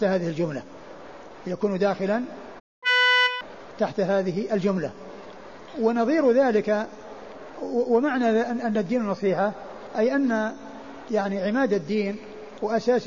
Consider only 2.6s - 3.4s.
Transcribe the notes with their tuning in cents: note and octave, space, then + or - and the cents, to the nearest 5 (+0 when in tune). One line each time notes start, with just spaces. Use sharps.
B4 +15